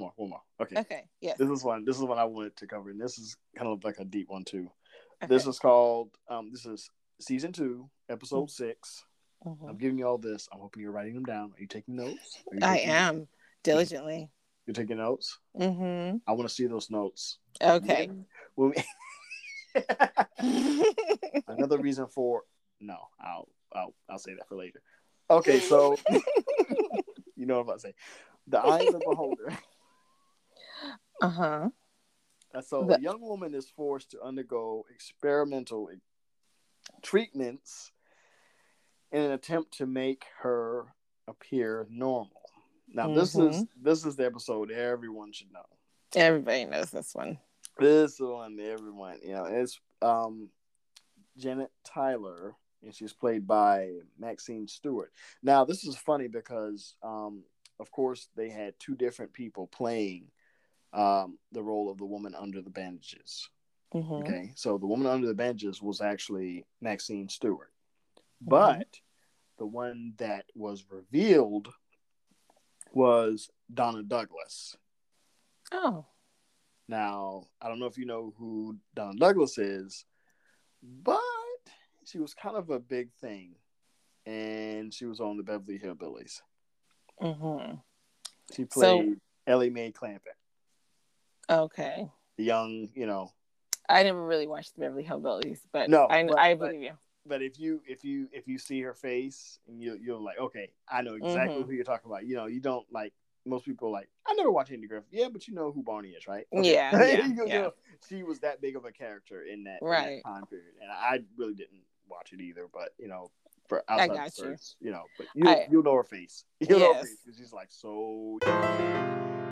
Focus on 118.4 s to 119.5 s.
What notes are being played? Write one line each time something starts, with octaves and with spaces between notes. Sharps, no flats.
B4
A2 F3 G#3 C5
E5
F4
C3 G#3 F4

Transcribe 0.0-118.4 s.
more. One more. Okay. Okay. Yes. This is one. This is one I wanted to cover, and this is kind of like a deep one too. Okay. This is called. Um, this is season two, episode six. Mhm. I'm giving you all this. I'm hoping you're writing them down. Are you taking notes? You I taking- am diligently. You're taking notes. Mm-hmm. I want to see those notes. Okay. When we- Another reason for no, I'll I'll I'll say that for later. Okay, so you know what I'm about to say. The eye of the beholder. uh huh. Uh, So The- a young woman is forced to undergo experimental treatments in an attempt to make her appear normal. Now this is this is the episode everyone should know. Everybody knows this one. This one everyone, you know, it's um Janet Tyler and she's played by Maxine Stewart. Now this is funny because um of course they had two different people playing um the role of the woman under the bandages. Mhm. Okay, so the woman under the bandages was actually Maxine Stewart, but the one that was revealed was Donna Douglas. Oh. Now, I don't know if you know who Donna Douglas is, but she was kind of a big thing, and she was on the Beverly Hillbillies. Mm-hmm. She So- played Ellie Mae Clampett, Okay. the young, you know, I never really watched the Beverly Hillbillies, but No, I, but- I but- believe you. but if you if you if you see her face and you you're like okay i know exactly Mhm. who you're talking about you know you don't like most people are like i never watched andy griffith yeah but you know who barney is right Yeah, yeah, You yeah. she was that big of a character in that, in that time period and i really didn't watch it either but you know for I outside got the you. you know but you I- you'll know her face you'll know her Yes. face 'cause she's like so